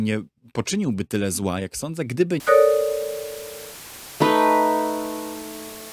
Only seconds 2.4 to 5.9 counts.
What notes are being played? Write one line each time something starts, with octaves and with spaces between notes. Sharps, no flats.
A4 A#4 C#5 D5 D#6 F#6
A3 D#4 B4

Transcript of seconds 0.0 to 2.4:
nie poczyniłby tyle zła, jak sądzę, gdyby